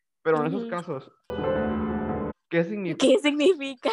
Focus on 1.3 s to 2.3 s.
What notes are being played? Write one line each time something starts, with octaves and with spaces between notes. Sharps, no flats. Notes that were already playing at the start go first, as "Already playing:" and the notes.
Already playing: E1 G4 B4
D3
A4 C5
D2
E1
E1
D3